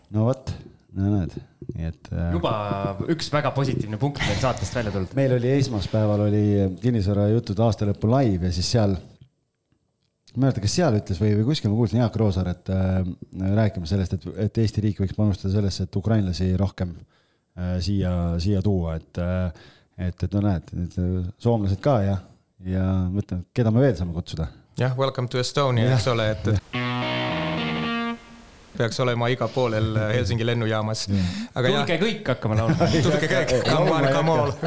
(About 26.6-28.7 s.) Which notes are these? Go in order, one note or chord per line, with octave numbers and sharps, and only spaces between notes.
B2
D#4
E2
A#3